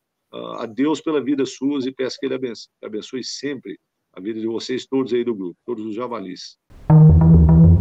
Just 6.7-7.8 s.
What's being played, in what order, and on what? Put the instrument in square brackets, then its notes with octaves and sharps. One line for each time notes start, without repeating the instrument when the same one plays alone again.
[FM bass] D#3
E2
E3
D#2
E3
F2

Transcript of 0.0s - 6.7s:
a Deus pela vida suas e peço que Ele abençoe, abençoe sempre a vida de vocês todos aí do grupo, todos os javalis.